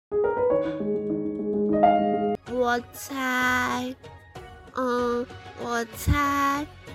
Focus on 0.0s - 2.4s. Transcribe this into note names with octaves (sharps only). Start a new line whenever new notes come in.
G#4
A#4
B4
D#3 C#5
D#3
G#3
G#3
D#3
D#3
G#3
G#3
D#3 D#5
D#3 F5
G#3
G#3